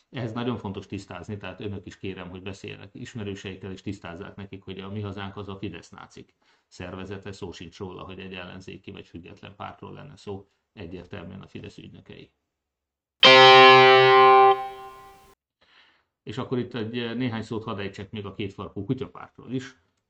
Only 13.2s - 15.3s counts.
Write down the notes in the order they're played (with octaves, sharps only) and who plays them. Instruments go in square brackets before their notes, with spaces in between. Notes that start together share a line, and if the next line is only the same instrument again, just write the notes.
[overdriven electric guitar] G4 C5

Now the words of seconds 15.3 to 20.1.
És akkor itt egy néhány szót hadd ejtsek még a kétfarkú kutyapártról is.